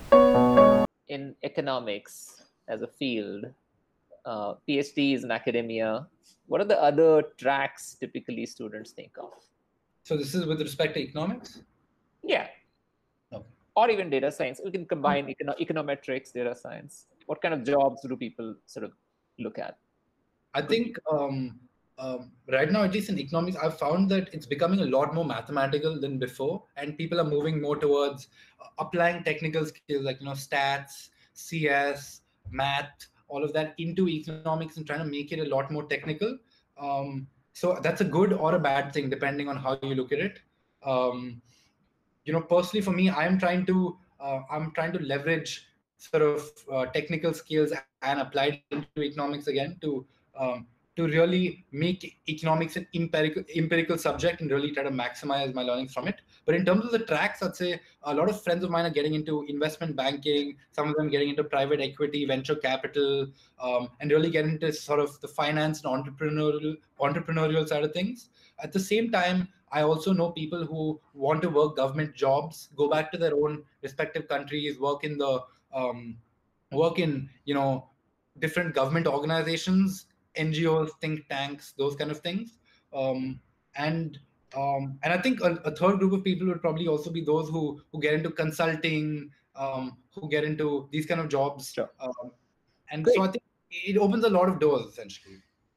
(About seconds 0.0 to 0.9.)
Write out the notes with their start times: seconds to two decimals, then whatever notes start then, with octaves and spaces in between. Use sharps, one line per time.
0.12 B3 C#5
0.34 B2
0.56 G#3 C#5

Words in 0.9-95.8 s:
in economics as a field, uh, PhDs in academia, what are the other tracks typically students think of? So, this is with respect to economics? Yeah. Okay. Or even data science. We can combine econo- econometrics, data science. What kind of jobs do people sort of look at? I think um, um, right now, at least in economics, I've found that it's becoming a lot more mathematical than before, and people are moving more towards uh, applying technical skills like you know stats, CS, math, all of that into economics and trying to make it a lot more technical. Um, so that's a good or a bad thing depending on how you look at it. Um, you know, personally for me, I'm trying to uh, I'm trying to leverage sort of uh, technical skills and apply it into economics again to um, to really make economics an empirical empirical subject and really try to maximize my learnings from it. But in terms of the tracks, I'd say a lot of friends of mine are getting into investment banking. Some of them getting into private equity, venture capital, um, and really getting into sort of the finance and entrepreneurial entrepreneurial side of things. At the same time, I also know people who want to work government jobs, go back to their own respective countries, work in the um, work in you know different government organizations NGOs, think tanks, those kind of things. Um, and um, and I think a, a, third group of people would probably also be those who who get into consulting, um, who get into these kind of jobs. Sure. Um, and Great. so I think it opens a lot of doors essentially.